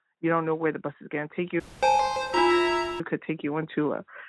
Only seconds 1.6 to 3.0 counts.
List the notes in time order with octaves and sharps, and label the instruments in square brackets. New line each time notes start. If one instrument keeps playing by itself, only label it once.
[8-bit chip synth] C5 [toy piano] G#5 A5
[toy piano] D4 F4 [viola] E4 E5 [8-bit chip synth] A#5